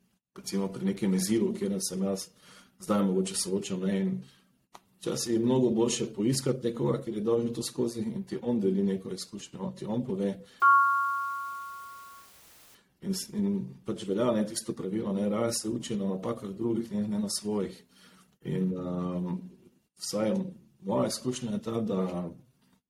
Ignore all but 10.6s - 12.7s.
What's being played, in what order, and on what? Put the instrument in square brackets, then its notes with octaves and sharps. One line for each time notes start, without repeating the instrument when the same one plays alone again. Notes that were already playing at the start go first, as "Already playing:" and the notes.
[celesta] C#6 F6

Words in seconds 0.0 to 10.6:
recimo pri nekem izzivu, kjer sem jaz zdaj mogoče soočam. Včasih je mnogo boljše poiskati nekoga, ki je dal že to skozi in ti on deli neko izkušnjo, ti on pove,